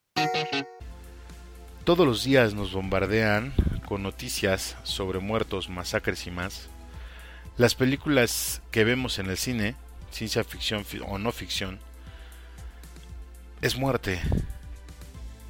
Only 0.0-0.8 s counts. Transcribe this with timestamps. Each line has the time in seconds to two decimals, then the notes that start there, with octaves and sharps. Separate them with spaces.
0.17 D#3 F#4 A#4
0.35 D#3
0.53 C#3